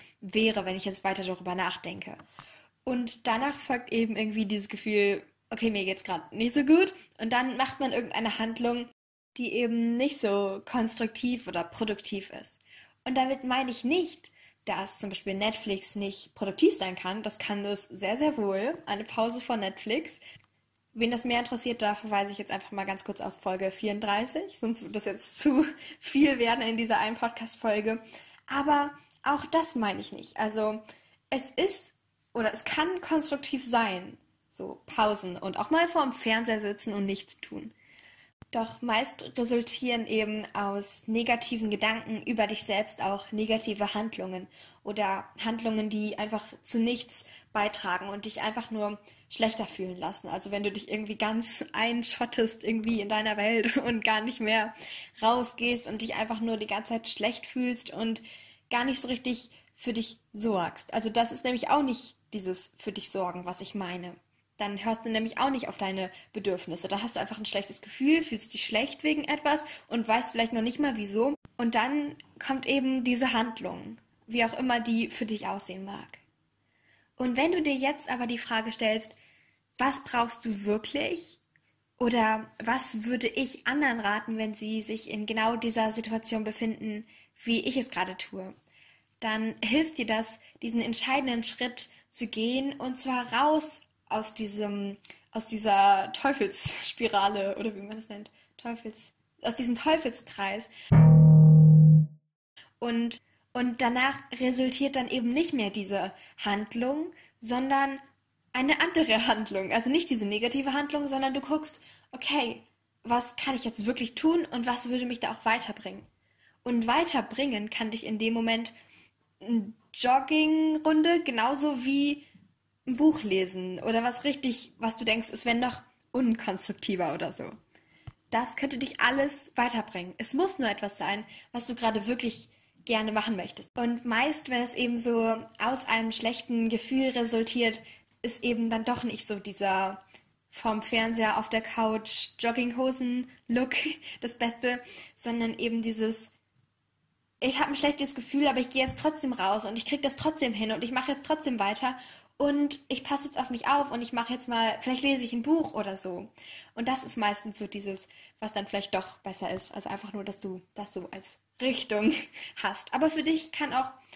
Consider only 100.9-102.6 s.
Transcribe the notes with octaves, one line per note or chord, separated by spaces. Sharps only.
D#3 G3 A#3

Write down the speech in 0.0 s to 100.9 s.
wäre, wenn ich jetzt weiter darüber nachdenke. Und danach folgt eben irgendwie dieses Gefühl, okay, mir geht's gerade nicht so gut. Und dann macht man irgendeine Handlung, die eben nicht so konstruktiv oder produktiv ist. Und damit meine ich nicht, dass zum Beispiel Netflix nicht produktiv sein kann. Das kann es sehr, sehr wohl. Eine Pause von Netflix Wen das mehr interessiert, da verweise ich jetzt einfach mal ganz kurz auf Folge 34, sonst wird das jetzt zu viel werden in dieser einen Podcast-Folge. Aber auch das meine ich nicht. Also es ist oder es kann konstruktiv sein, so Pausen und auch mal vor dem Fernseher sitzen und nichts tun. Doch meist resultieren eben aus negativen Gedanken über dich selbst auch negative Handlungen oder Handlungen, die einfach zu nichts beitragen und dich einfach nur schlechter fühlen lassen. Also wenn du dich irgendwie ganz einschottest irgendwie in deiner Welt und gar nicht mehr rausgehst und dich einfach nur die ganze Zeit schlecht fühlst und gar nicht so richtig für dich sorgst. Also das ist nämlich auch nicht dieses für dich sorgen, was ich meine dann hörst du nämlich auch nicht auf deine Bedürfnisse. Da hast du einfach ein schlechtes Gefühl, fühlst dich schlecht wegen etwas und weißt vielleicht noch nicht mal wieso. Und dann kommt eben diese Handlung, wie auch immer die für dich aussehen mag. Und wenn du dir jetzt aber die Frage stellst, was brauchst du wirklich? Oder was würde ich anderen raten, wenn sie sich in genau dieser Situation befinden, wie ich es gerade tue? Dann hilft dir das, diesen entscheidenden Schritt zu gehen und zwar raus aus diesem, aus dieser Teufelsspirale oder wie man das nennt, Teufels, aus diesem Teufelskreis